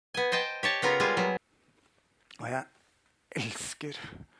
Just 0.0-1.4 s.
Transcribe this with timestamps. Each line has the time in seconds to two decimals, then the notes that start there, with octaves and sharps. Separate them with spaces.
0.14 B3 G#5
0.32 C5 D#5 G5 A5
0.63 G4 C#5 A5
0.82 C#3 B3 F4 A#4
1.00 G3 G#3 F4 G#4
1.17 F#3 B3